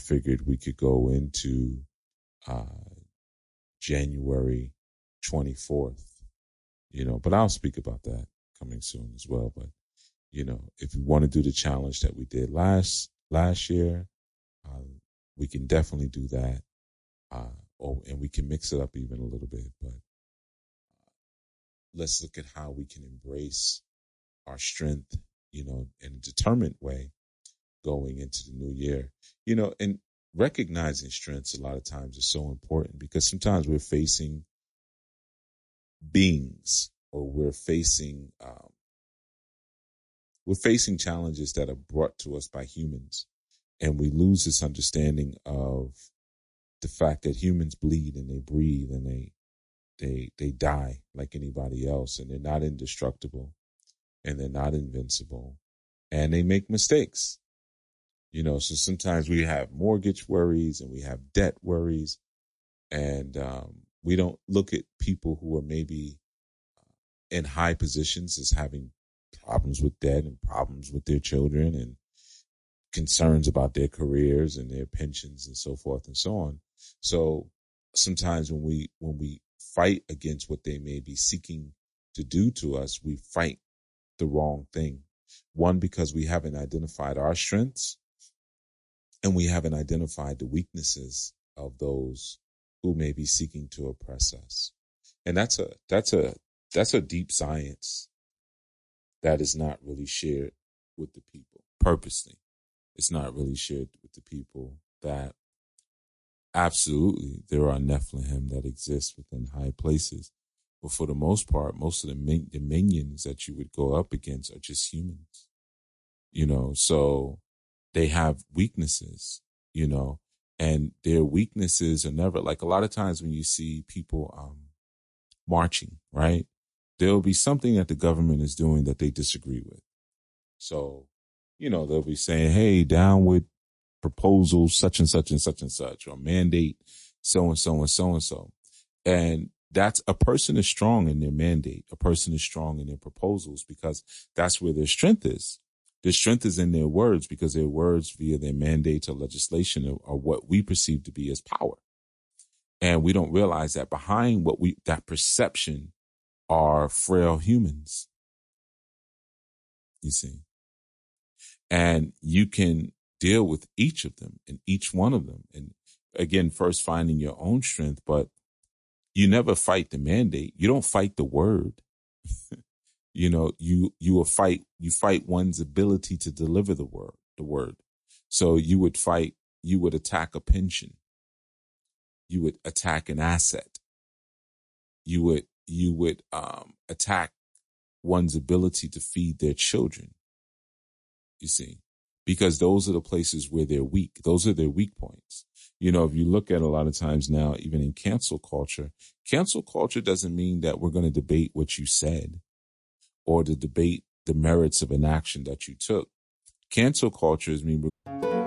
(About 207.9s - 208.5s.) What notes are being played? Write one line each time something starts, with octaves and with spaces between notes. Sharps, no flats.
C#3
A4 B4
F#3 A#3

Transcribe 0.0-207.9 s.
figured we could go into, uh, January 24th, you know, but I'll speak about that coming soon as well. But, you know, if we want to do the challenge that we did last, last year, uh, we can definitely do that. Uh, and we can mix it up even a little bit, but uh, let's look at how we can embrace our strength, you know, in a determined way going into the new year, you know, and recognizing strengths a lot of times is so important because sometimes we're facing beings or we're facing, um, we're facing challenges that are brought to us by humans and we lose this understanding of the fact that humans bleed and they breathe and they they they die like anybody else and they're not indestructible and they're not invincible and they make mistakes. You know so sometimes we have mortgage worries and we have debt worries and um, we don't look at people who are maybe uh, in high positions as having problems with debt and problems with their children and concerns about their careers and their pensions and so forth and so on. So sometimes when we, when we fight against what they may be seeking to do to us, we fight the wrong thing. One, because we haven't identified our strengths and we haven't identified the weaknesses of those who may be seeking to oppress us. And that's a, that's a, that's a deep science that is not really shared with the people purposely. It's not really shared with the people that absolutely there are Nephilim that exist within high places. But for the most part, most of the, min- that you would go up against are just humans, you know, so they have weaknesses, you know, and their weaknesses are never like a lot of times when you see people, um, marching, right? There'll be something that the government is doing that they disagree with. So, you know, they'll be saying, Hey, down with proposal such and such and such and such or mandate so and so and so and so. And that's a person is strong in their mandate. A person is strong in their proposals because that's where their strength is. Their strength is in their words because their words via their mandates or legislation are, are what we perceive to be as power. And we don't realize that behind what we, that perception are frail humans. You see, and you can deal with each of them and each one of them. And again, first finding your own strength, but you never fight the mandate. You don't fight the word. you know, you, you will fight, you fight one's ability to deliver the word, the word. So you would fight, you would attack a pension. You would attack an asset. You would, you would, um, attack one's ability to feed their children. You see, because those are the places where they're weak. Those are their weak points. You know, if you look at a lot of times now, even in cancel culture, cancel culture doesn't mean that we're going to debate what you said or to debate the merits of an action that you took. Cancel cultures mean we're